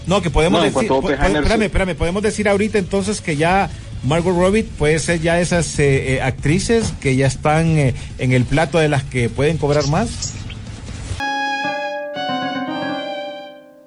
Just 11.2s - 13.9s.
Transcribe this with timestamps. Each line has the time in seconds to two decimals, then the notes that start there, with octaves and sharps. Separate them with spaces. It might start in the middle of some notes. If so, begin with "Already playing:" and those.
Already playing: C#4 G#5
11.64 D4
12.15 C#4 F#5
12.28 C4
12.42 C#4
12.55 C4
12.67 D#4 G5
12.75 D4
12.82 C#4
12.89 D4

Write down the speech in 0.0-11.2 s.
No, que podemos No, decir. po- espérame, espérame. Podemos decir ahorita entonces que ya Margot Robbie puede ser ya esas eh, eh, actrices que ya están eh, en el plato de las que pueden cobrar más.